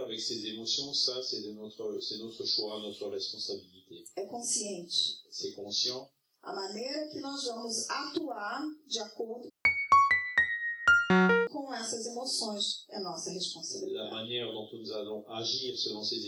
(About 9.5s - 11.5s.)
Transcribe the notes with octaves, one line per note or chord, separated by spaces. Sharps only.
C#7
C#6
B6
A#6
F6
F#3
A#4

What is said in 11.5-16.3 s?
com essas emoções é nossa La responsabilidade. manière dont nous allons agir selon ces